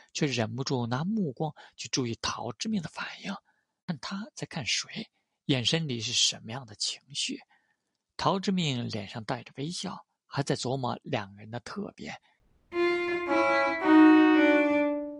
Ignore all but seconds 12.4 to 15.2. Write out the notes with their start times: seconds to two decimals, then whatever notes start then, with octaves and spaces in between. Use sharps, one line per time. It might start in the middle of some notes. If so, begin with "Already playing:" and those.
12.74 F4
13.28 C#4 E4
13.82 D#4 F#4
14.36 D4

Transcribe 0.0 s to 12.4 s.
却忍不住拿目光去注意陶之命的反应，看他在看谁。眼神里是什么样的情绪？陶之命脸上带着微笑，还在琢磨两个人的特别。